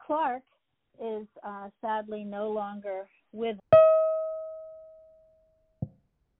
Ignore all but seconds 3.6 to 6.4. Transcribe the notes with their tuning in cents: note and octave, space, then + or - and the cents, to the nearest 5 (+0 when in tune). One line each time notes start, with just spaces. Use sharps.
D#5 +40